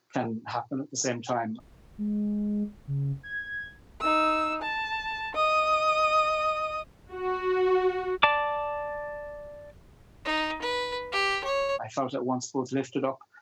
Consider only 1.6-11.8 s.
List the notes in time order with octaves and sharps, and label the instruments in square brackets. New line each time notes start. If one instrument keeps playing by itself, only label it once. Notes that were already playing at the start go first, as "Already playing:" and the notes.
[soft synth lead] G#3
C#3
G#6
[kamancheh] D#4 E6
A5
D#5 D#6
[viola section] F#4
[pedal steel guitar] D5 A5 D6
[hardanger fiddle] D#4
B4
G4
C#5